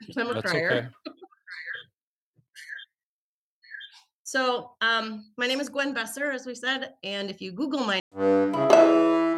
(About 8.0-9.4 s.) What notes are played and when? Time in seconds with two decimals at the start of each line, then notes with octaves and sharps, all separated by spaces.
8.14 G2
8.53 C#3 E4
8.70 E3 G#4 C#5 E5